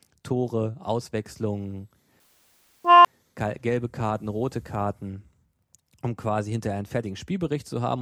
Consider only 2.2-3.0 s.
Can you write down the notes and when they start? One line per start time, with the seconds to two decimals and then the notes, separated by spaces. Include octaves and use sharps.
2.87 F4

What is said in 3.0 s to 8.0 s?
gelbe Karten, rote Karten, um quasi hinterher einen fertigen Spielbericht zu haben.